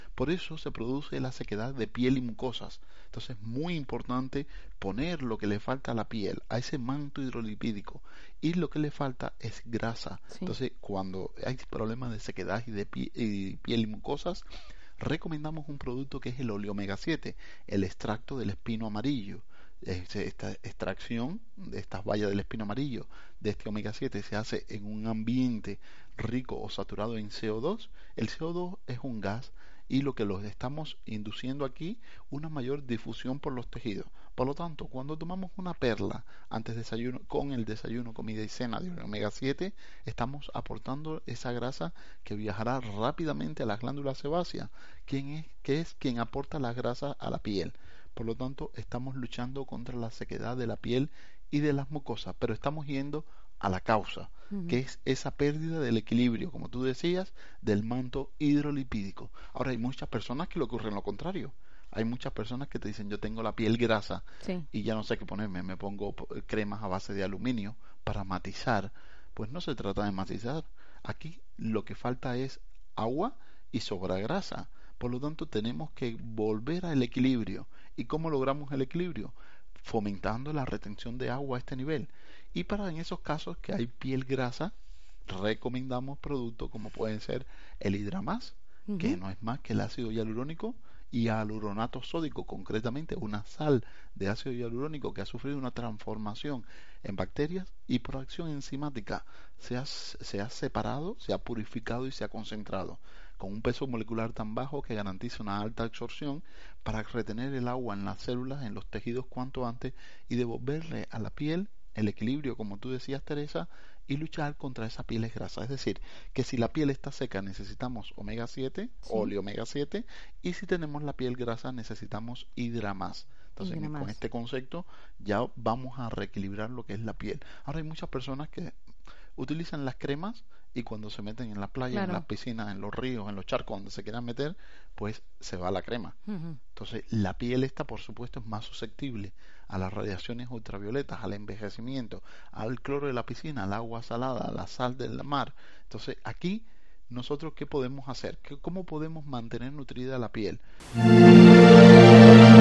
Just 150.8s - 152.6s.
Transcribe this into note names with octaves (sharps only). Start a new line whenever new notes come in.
A#2 F3 A3 F5 A5
A#4 D5
E5 G5
F5 A5
F5 A5